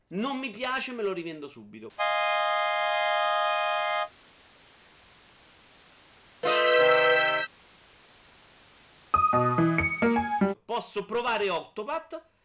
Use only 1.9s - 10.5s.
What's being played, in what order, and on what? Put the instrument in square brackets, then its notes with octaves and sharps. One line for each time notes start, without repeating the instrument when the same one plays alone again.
[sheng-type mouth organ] D#5 F5 G#5 C6 D#6
[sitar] A3 F4 D#5 [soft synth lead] B4 [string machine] E6 G6 B6
[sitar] C3 D#3
[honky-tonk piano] D#6
B2
E3
C#7
A#3
G#5
G3